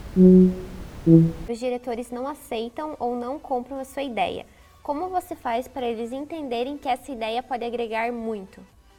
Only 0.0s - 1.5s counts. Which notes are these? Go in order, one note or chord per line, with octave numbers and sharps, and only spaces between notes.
F#3
E3